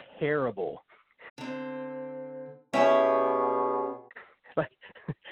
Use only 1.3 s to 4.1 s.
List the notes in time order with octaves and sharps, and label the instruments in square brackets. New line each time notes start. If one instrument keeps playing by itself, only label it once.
[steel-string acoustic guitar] D3 C4
[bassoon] B2 [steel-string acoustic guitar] C#4 G4 G#4 [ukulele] E4 E5 G#5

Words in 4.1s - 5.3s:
like